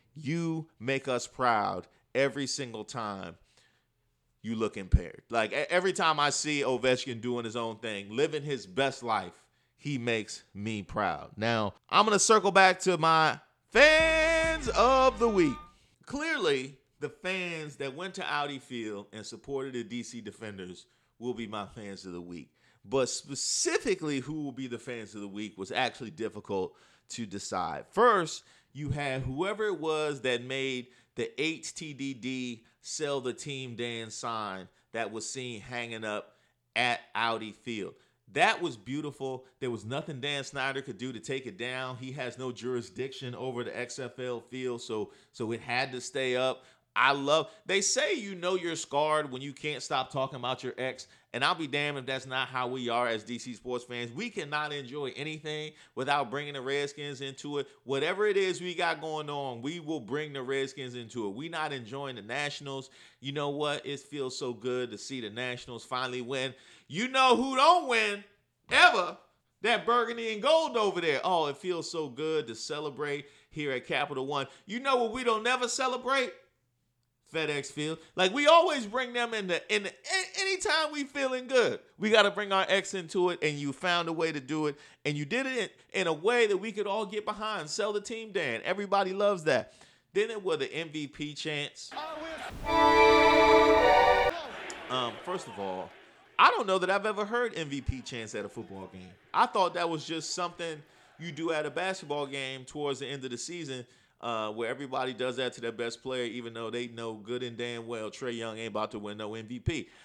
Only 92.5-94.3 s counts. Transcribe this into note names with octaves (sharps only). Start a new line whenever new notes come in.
D4 E4 A4 A5 D6 B6
G4 B4 C#5 D5 F#5 A#5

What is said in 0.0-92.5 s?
You make us proud every single time you look impaired. Like every time I see Ovechkin doing his own thing, living his best life, he makes me proud. Now, I'm going to circle back to my fans of the week. Clearly, the fans that went to Audi Field and supported the DC Defenders will be my fans of the week. But specifically, who will be the fans of the week was actually difficult to decide. First, you had whoever it was that made the HTDD sell the team Dan sign that was seen hanging up at Audi Field. That was beautiful. There was nothing Dan Snyder could do to take it down. He has no jurisdiction over the XFL field, so so it had to stay up. I love. They say you know you're scarred when you can't stop talking about your ex, and I'll be damned if that's not how we are as DC sports fans. We cannot enjoy anything without bringing the Redskins into it. Whatever it is we got going on, we will bring the Redskins into it. We not enjoying the Nationals. You know what? It feels so good to see the Nationals finally win. You know who don't win ever? That burgundy and gold over there. Oh, it feels so good to celebrate here at Capital One. You know what we don't never celebrate? FedEx Field. Like we always bring them in the in the, anytime we feeling good, we got to bring our ex into it. And you found a way to do it, and you did it in, in, a way that we could all get behind. Sell the team, Dan. Everybody loves that. Then it was the MVP chance.